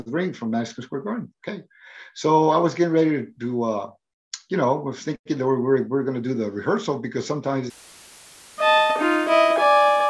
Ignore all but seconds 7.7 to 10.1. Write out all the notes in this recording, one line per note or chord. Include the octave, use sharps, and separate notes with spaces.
D#5 A5
D#4 F4
E4 D#5
D5 G#5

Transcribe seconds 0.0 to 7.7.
the ring from Madison Square Garden. Okay. So I was getting ready to do, uh, you know, was thinking that we're, we're, we're going to do the rehearsal because sometimes